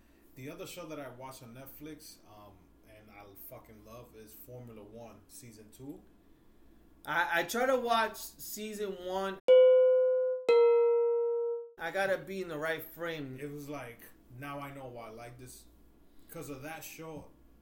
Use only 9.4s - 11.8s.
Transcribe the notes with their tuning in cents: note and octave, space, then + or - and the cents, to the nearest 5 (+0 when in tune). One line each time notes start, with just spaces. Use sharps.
C5 -40
A#4 +15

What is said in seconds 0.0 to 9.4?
The other show that I watch on Netflix, um, I fucking love is Formula One season two. I I try to watch season one.